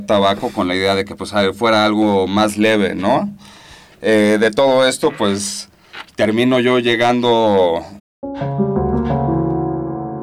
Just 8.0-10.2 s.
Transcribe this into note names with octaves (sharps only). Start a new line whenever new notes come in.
C#4
C#3
G3
D2
A#3
C#3
E3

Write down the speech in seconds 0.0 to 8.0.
tabaco con la idea de que pues fuera algo más leve, ¿no? Eh, de todo esto pues termino yo llegando,